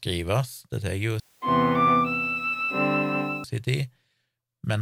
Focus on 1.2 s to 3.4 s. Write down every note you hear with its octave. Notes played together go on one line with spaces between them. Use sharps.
E2 C3 E3 B3 C6
D6
E6
D3 G3 C4